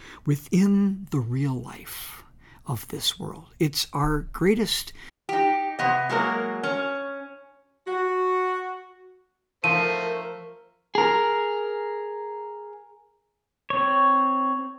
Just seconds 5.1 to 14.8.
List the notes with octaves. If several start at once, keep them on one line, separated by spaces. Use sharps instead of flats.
D#4 G4
C3 B3 D#5
F#3 G#3 A#3 A#4
C#4
F#4
F3 A3 A#4 C5 D#7
G#4 A#4
C4 C#5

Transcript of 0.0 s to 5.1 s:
within the real life of this world. It's our greatest